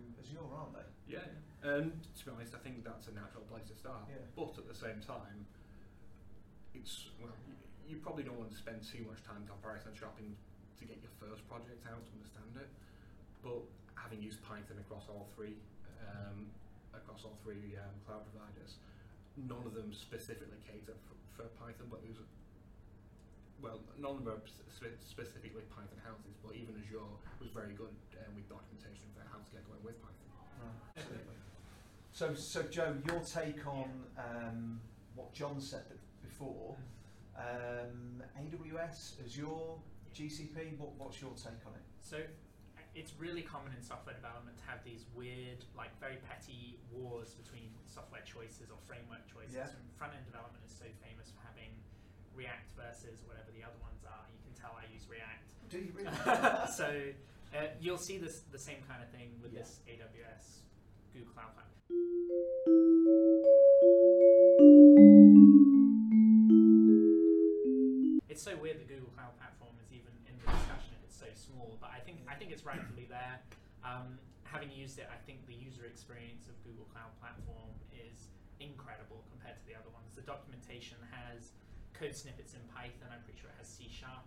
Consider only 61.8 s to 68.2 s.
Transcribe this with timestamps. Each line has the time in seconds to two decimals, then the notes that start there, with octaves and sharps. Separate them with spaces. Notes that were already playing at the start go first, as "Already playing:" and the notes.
61.90 F4
62.29 C5
62.66 E4
63.06 C#5
63.44 C#5
63.82 F4
64.21 C#5
64.59 D4
64.97 G#3
65.36 C#4
65.74 A3
66.12 A3
66.50 E4
66.88 G#4
67.27 G#4
67.65 C4
68.03 D#4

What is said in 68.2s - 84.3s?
It's so weird the Google Cloud Platform is even in the discussion if it's so small, but I think I think it's rightfully there. Um, having used it, I think the user experience of Google Cloud Platform is incredible compared to the other ones. The documentation has code snippets in Python. I'm pretty sure it has C sharp.